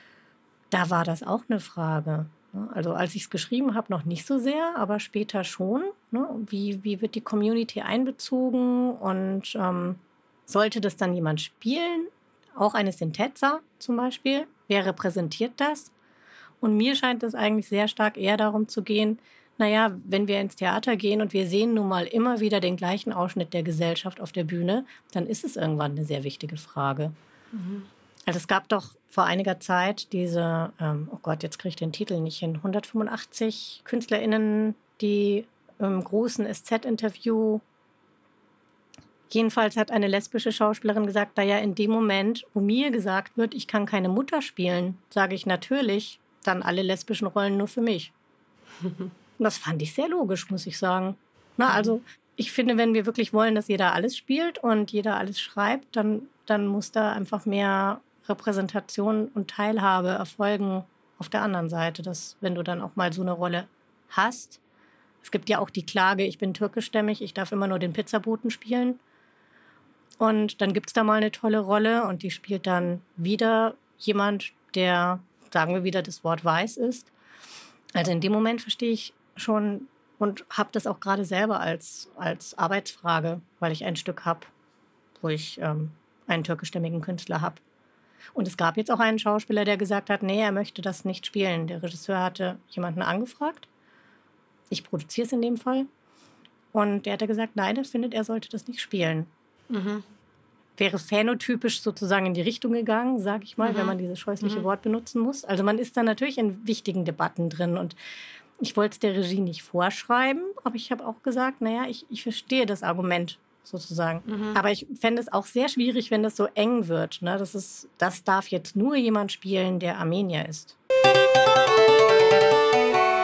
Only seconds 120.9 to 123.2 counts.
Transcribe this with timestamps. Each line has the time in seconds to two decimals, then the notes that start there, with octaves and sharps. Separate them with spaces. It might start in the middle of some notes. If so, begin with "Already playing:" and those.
Already playing: C5
121.04 G4
121.15 G4
121.35 G4
121.46 A4
121.56 G4
121.67 F#4 A4
121.77 E4
121.88 D4
121.99 A3
122.09 G3 A4
122.19 F#3
122.31 G3
122.41 G3
122.51 D4
122.73 B3
122.94 A3 F#4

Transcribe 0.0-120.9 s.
da war das auch eine Frage. Ne? Also als ich es geschrieben habe, noch nicht so sehr, aber später schon. Ne? Wie, wie wird die Community einbezogen und ähm, sollte das dann jemand spielen? Auch eine Sintetza zum Beispiel. Wer repräsentiert das? Und mir scheint es eigentlich sehr stark eher darum zu gehen, naja, wenn wir ins Theater gehen und wir sehen nun mal immer wieder den gleichen Ausschnitt der Gesellschaft auf der Bühne, dann ist es irgendwann eine sehr wichtige Frage. Mhm. Also es gab doch vor einiger Zeit diese, ähm, oh Gott, jetzt kriege ich den Titel nicht hin, 185 KünstlerInnen, die im großen SZ-Interview Jedenfalls hat eine lesbische Schauspielerin gesagt, naja, in dem Moment, wo mir gesagt wird, ich kann keine Mutter spielen, sage ich natürlich dann alle lesbischen Rollen nur für mich. Und das fand ich sehr logisch, muss ich sagen. Na, also ich finde, wenn wir wirklich wollen, dass jeder alles spielt und jeder alles schreibt, dann, dann muss da einfach mehr Repräsentation und Teilhabe erfolgen auf der anderen Seite. Dass, wenn du dann auch mal so eine Rolle hast. Es gibt ja auch die Klage, ich bin türkischstämmig, ich darf immer nur den Pizzaboten spielen. Und dann gibt's da mal eine tolle Rolle und die spielt dann wieder jemand, der, sagen wir wieder, das Wort weiß ist. Also in dem Moment verstehe ich schon und habe das auch gerade selber als, als Arbeitsfrage, weil ich ein Stück habe, wo ich ähm, einen türkischstämmigen Künstler habe. Und es gab jetzt auch einen Schauspieler, der gesagt hat, nee, er möchte das nicht spielen. Der Regisseur hatte jemanden angefragt. Ich produziere es in dem Fall. Und der hatte gesagt, nein, er findet, er sollte das nicht spielen. Mhm. Wäre phänotypisch sozusagen in die Richtung gegangen, sage ich mal, mhm. wenn man dieses scheußliche mhm. Wort benutzen muss. Also man ist da natürlich in wichtigen Debatten drin und ich wollte es der Regie nicht vorschreiben, aber ich habe auch gesagt, naja, ich, ich verstehe das Argument sozusagen. Mhm. Aber ich fände es auch sehr schwierig, wenn das so eng wird. Ne? Das, ist, das darf jetzt nur jemand spielen, der Armenier ist.